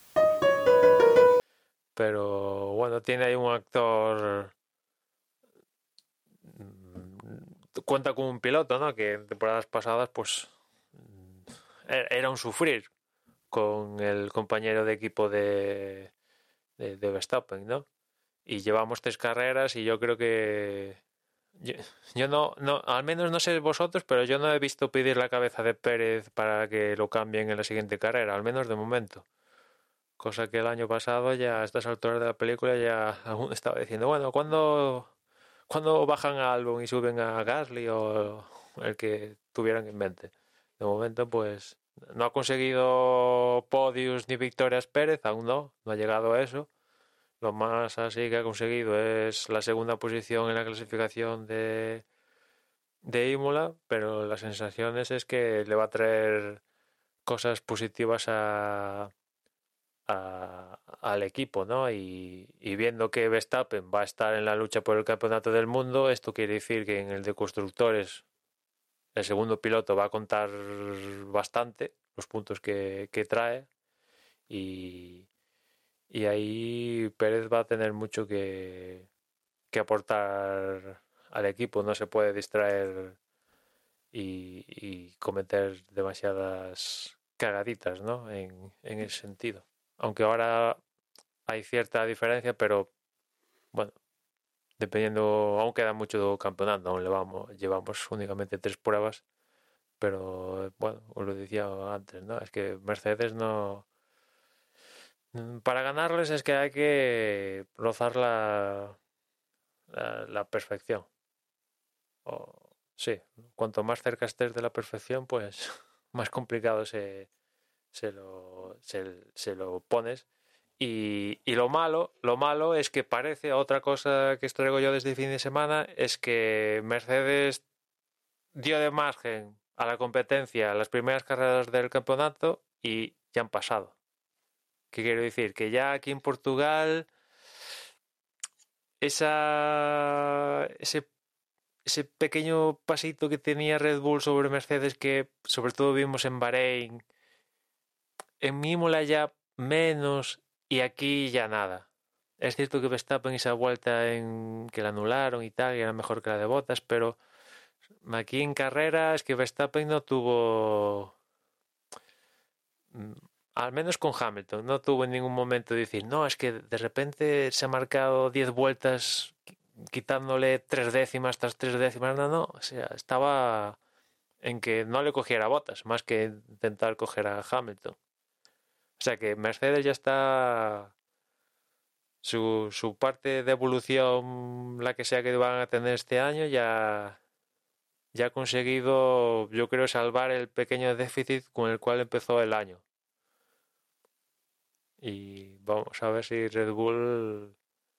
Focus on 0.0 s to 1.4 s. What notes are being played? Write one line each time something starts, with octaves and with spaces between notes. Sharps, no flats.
D#5
C#5
B4
B4
A#4
B4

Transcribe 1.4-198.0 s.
Pero bueno tiene ahí un actor mm, cuenta con un piloto no que en temporadas pasadas pues mm, era un sufrir con el compañero de equipo de, de, Verstappen, ¿no? Y llevamos tres carreras y yo creo que yo, no, no, al menos no sé vosotros, pero yo no he visto pedir la cabeza de Pérez para que lo cambien en la siguiente carrera, al menos de momento. Cosa que el año pasado ya a estas alturas de la película ya aún estaba diciendo, bueno, ¿cuándo, ¿cuándo bajan a Albon y suben a Gasly o el que tuvieran en mente? De momento, pues no ha conseguido podios ni victorias Pérez, aún no, no ha llegado a eso. Lo más así que ha conseguido es la segunda posición en la clasificación de, de Imola, pero las sensaciones es que le va a traer cosas positivas a, al equipo, ¿no? Y, y, viendo que Verstappen va a estar en la lucha por el campeonato del mundo, esto quiere decir que en el de constructores el segundo piloto va a contar bastante los puntos que, trae y, y, ahí Pérez va a tener mucho que, que aportar al equipo. No se puede distraer y, cometer demasiadas cagaditas ¿no? en, en ese sentido. Aunque ahora hay cierta diferencia, pero bueno, dependiendo, aún queda mucho campeonato, aún vamos, llevamos únicamente tres pruebas, pero bueno, os lo decía antes, ¿no? Es que Mercedes no... Para ganarles es que hay que rozar la, la, perfección. O, sí, cuanto más cerca estés de la perfección, pues más complicado se, se, lo, se, lo pones y, lo malo, lo malo es que parece, otra cosa que traigo yo desde el fin de semana, es que Mercedes dio de margen a la competencia las primeras carreras del campeonato y ya han pasado. ¿Qué quiero decir? Que ya aquí en Portugal ese, ese pequeño pasito que tenía Red Bull sobre Mercedes que sobre todo vimos en Bahrein, en Mímola ya menos y aquí ya nada. Es cierto que Verstappen esa vuelta en que la anularon y tal, y era mejor que la de Botas, pero aquí en carrera es que Verstappen no tuvo al menos con Hamilton, no tuvo en ningún momento de decir, no, es que de repente se ha marcado 10 vueltas quitándole tres décimas tras tres décimas, no, no, o sea, estaba en que no le cogiera botas, más que intentar coger a Hamilton. O sea que Mercedes ya está su, su parte de evolución, la que sea que van a tener este año, ya, ya ha conseguido, yo creo, salvar el pequeño déficit con el cual empezó el año. Y vamos a ver si Red Bull